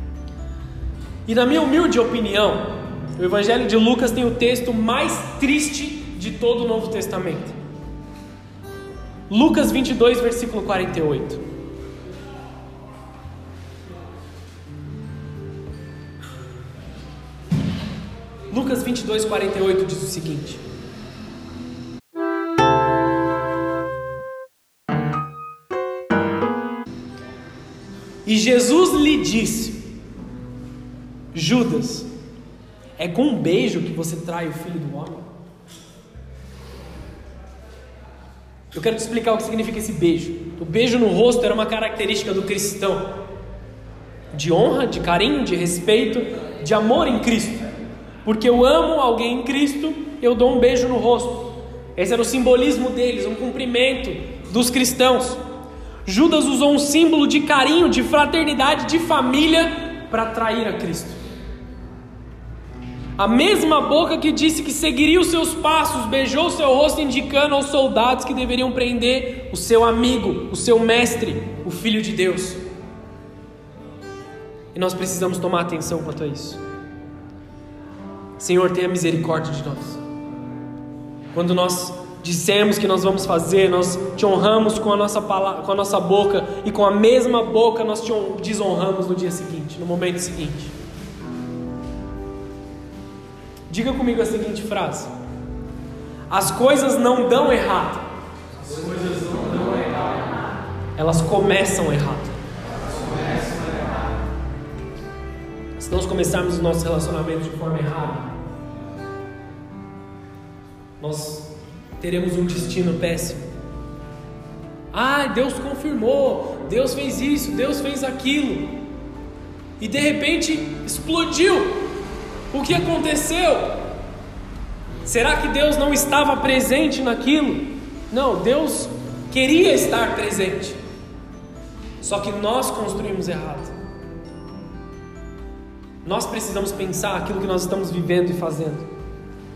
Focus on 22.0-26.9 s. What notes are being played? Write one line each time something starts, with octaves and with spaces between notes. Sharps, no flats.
E4 G4
D2 C3 G4 A4 C5
D#2 D3
D#6
F#4 C5
A#1 G2 E3 G#3 A#4 F#6
A#3 B3 G#4